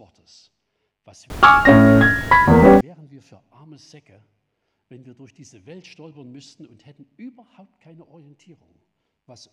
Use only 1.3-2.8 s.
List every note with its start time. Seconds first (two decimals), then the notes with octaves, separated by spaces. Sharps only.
1.43 G#5 C#6 D6 E6 F6
1.65 A2 C#4 A#6
2.01 G#6
2.31 B5 G#6 B6
2.47 E2 A#3
2.62 G3 B3 C#4 G4